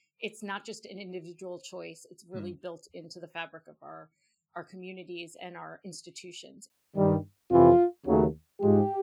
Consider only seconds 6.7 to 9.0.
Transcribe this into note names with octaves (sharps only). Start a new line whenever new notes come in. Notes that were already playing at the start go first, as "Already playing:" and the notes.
G2 D#3 G3
F2 C3 E3 F4
D#2 C#3 F#3 A3
G#2 F3 G#3 G4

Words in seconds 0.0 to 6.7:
It's not just an individual choice. It's really mm. built into the fabric of our our communities and our institutions.